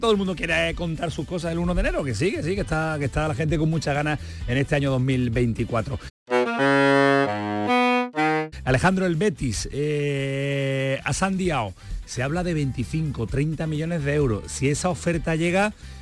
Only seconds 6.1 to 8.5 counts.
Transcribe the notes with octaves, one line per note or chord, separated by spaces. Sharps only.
B2
A#3
C#3
G#2
B3
D#3